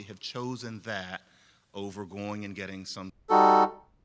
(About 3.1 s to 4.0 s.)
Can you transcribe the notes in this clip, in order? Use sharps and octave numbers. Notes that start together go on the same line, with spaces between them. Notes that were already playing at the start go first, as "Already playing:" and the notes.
G3 D#4 F#4 A4